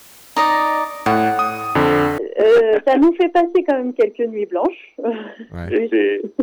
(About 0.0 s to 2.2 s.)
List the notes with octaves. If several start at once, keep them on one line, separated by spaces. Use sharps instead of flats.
D#4 D5 D#5
A2 F#5
D#6
F2 D3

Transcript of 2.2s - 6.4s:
euh, ça nous fait passer quand même quelques nuits blanches. Et c'est-